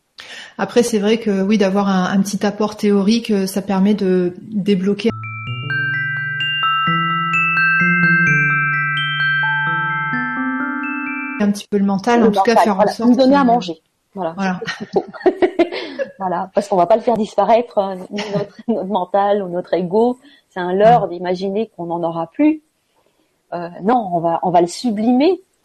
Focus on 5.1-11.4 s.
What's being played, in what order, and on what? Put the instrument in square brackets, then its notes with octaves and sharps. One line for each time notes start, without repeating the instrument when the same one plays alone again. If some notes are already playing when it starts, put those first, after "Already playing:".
Already playing: [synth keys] A2 [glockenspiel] E6
[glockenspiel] D7
[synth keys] B2 [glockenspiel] F7
[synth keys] D3
[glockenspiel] G6
[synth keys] D3
[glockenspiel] B6
G6
F7
E6
[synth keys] E3 [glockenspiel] B6
[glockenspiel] E6
E7
G6
[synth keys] F3 [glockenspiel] C7
[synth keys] E3 [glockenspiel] G6
[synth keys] D3 [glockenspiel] D7
[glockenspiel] E6
B6
G7
G6
A5
[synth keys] E3 [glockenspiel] E6
[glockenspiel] C7
[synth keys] B3 [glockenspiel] A6
[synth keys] C4 [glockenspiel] D6
[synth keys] D4 [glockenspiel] F6
[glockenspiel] E7
D7